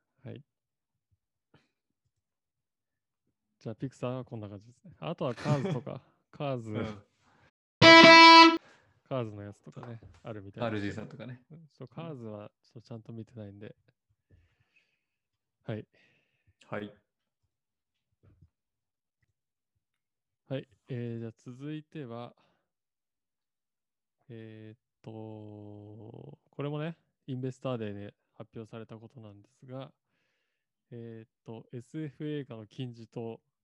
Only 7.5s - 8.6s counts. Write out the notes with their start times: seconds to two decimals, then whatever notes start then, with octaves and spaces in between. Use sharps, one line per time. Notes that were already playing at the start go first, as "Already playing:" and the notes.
7.83 E4
8.04 E4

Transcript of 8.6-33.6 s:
カーズのやつとかね、あるみたいな。RG さんとかね。そう、カーズはちょっとちゃんと見てないんで。はい。はい。はい。えー、じゃあ続いては、えー、っと、これもね、インベスターデーで発表されたことなんですが、えー、っと、SF 映画の金字塔、